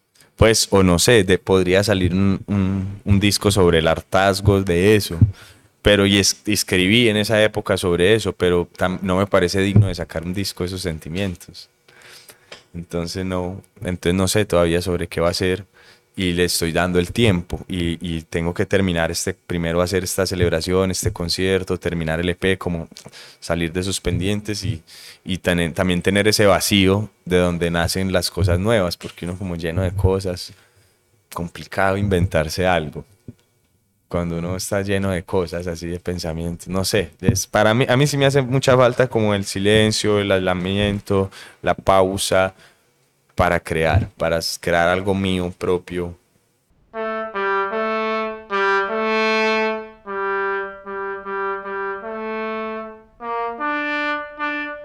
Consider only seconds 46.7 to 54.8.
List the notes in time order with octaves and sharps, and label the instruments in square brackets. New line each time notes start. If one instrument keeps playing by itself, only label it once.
[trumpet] A3
G3
A3
G3
A3
G3
G3
G3
G3
A3
A#3
D4
D4